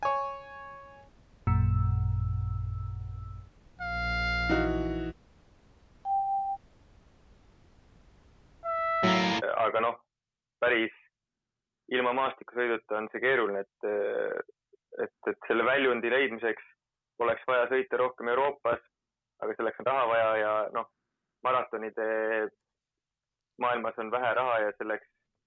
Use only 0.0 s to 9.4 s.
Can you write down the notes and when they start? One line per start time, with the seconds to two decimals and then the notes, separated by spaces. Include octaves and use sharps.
0.03 C#5 G#5
1.47 A1 F#2 A#2 E6
3.81 A#1 F5
4.49 E3 D#4 F#4
6.05 G5
8.65 E5
9.03 A2 F#3 A#3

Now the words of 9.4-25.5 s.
aga noh, päris ilma maastikusõiduta on see keeruline, et et, et selle väljundi leidmiseks oleks vaja sõita rohkem Euroopas, aga selleks on raha vaja ja noh, maratonide maailmas on vähe raha ja selleks